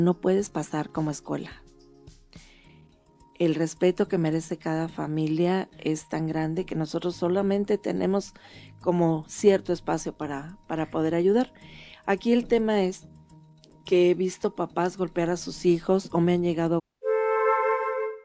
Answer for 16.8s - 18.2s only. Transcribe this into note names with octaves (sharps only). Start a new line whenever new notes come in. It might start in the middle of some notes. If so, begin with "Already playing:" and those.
A4 C5